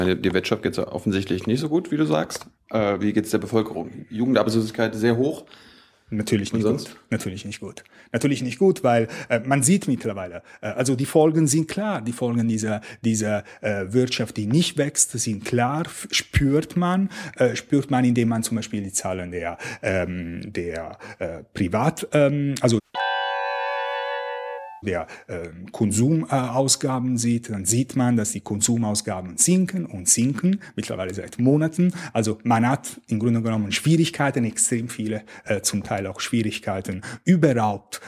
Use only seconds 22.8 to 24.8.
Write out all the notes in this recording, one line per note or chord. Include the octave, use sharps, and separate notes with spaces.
B4 C#5 F#5 G5 A5 G6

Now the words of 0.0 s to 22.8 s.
meine, die Wirtschaft geht offensichtlich nicht so gut, wie du sagst. Äh, wie geht's der Bevölkerung? Jugendarbeitslosigkeit sehr hoch. Natürlich nicht gut. Natürlich nicht gut. Natürlich nicht gut, weil äh, man sieht mittlerweile, äh, also die Folgen sind klar. Die Folgen dieser dieser äh, Wirtschaft, die nicht wächst, sind klar. Spürt man, äh, spürt man, indem man zum Beispiel die Zahlen der ähm, der äh, Privat, ähm, also